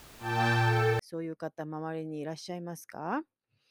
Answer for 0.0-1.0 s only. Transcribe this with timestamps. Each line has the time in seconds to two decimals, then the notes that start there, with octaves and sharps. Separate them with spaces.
0.18 A#2 G5 A5
0.60 A4